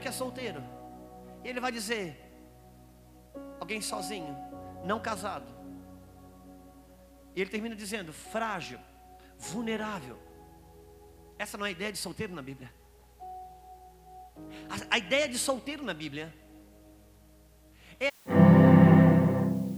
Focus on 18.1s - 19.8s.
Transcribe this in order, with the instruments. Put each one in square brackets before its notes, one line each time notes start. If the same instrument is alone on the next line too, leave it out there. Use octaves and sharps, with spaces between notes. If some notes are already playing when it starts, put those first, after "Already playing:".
[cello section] G2 C3 E3 F3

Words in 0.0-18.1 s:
que é solteiro. E ele vai dizer: alguém sozinho, não casado. E ele termina dizendo: frágil, vulnerável. Essa não é a ideia de solteiro na Bíblia. A, a ideia de solteiro na Bíblia é